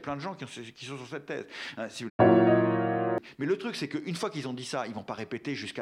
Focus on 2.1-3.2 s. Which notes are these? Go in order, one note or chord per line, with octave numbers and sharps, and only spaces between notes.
A#2 F#3 A#3 E4 C#5
D#5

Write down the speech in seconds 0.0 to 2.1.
plein de gens qui, ont, qui sont sur cette thèse. Hein,